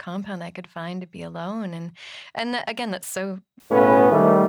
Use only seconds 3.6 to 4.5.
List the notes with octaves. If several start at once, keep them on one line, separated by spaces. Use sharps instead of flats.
B1 A2 C#3 B3 C#4 B4
D#3 G3 A3